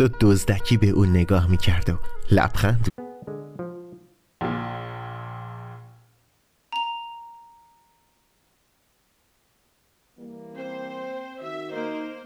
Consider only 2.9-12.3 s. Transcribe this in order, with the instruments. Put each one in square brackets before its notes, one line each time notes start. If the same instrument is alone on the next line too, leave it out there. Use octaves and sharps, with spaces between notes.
[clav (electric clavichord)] B3 G#4
D3 G#3
F3
[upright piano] A#1 A#2
[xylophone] A#5 F7
[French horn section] E3 G3 A#3
[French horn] C4 [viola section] C5
[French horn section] D#3 F#4 [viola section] E5
[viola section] A#3 A#4 C5 [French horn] D#4